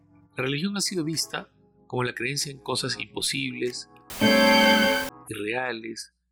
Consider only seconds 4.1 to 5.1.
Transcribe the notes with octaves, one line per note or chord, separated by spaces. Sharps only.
G3 A3 C4 D4 A4 C#5 G6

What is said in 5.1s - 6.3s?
irreales,